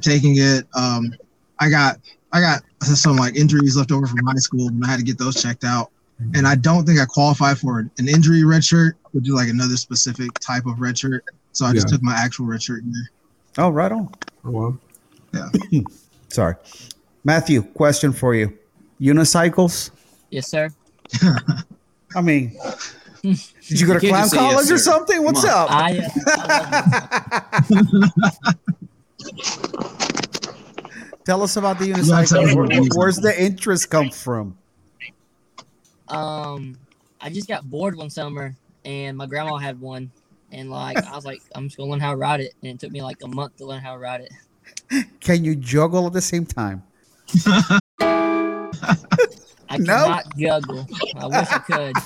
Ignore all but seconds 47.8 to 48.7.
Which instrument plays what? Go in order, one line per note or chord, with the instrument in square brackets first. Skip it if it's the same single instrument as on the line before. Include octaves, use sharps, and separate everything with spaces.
[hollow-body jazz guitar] G#3 G4 G#4 [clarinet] E4 [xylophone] E5 [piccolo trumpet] D6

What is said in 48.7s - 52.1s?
I No. cannot juggle. I wish I could.